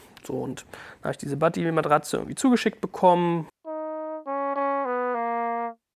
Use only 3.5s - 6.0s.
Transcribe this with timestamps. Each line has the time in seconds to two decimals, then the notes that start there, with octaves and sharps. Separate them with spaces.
3.66 D#4
4.26 C#4
4.56 C#4
4.85 B3
5.14 A#3